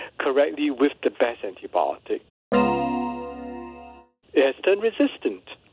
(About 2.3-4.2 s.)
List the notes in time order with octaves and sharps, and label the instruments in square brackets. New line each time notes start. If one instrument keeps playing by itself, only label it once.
[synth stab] C#2 B3 F4 A#5 E7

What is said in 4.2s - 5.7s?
It has turned resistant.